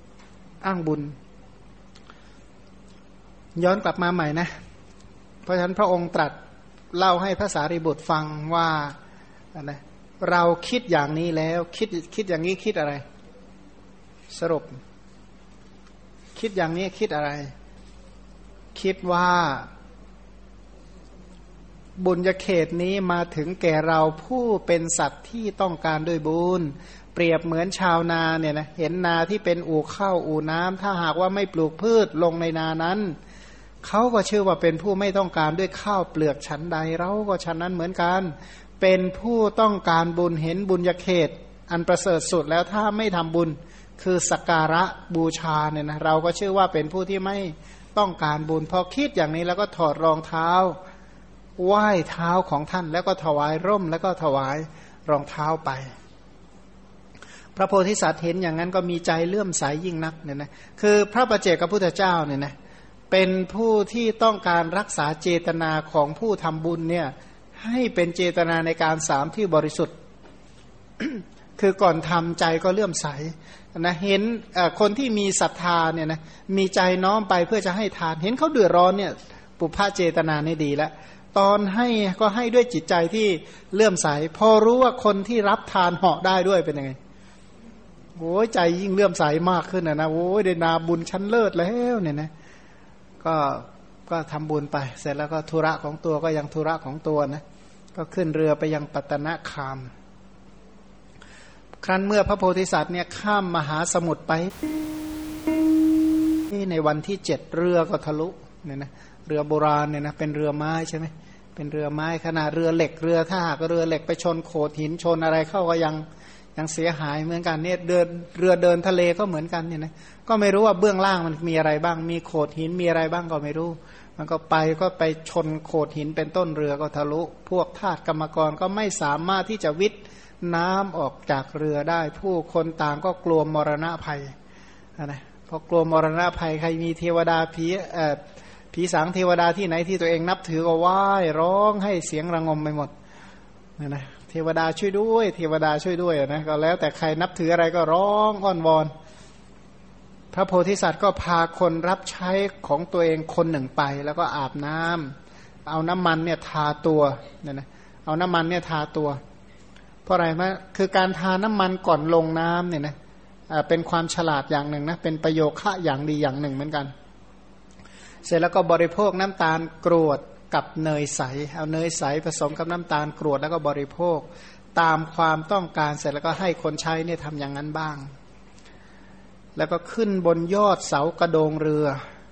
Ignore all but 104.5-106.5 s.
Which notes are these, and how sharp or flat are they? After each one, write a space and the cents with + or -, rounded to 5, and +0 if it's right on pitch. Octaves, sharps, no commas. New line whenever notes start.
D#4 -10
D#4 +25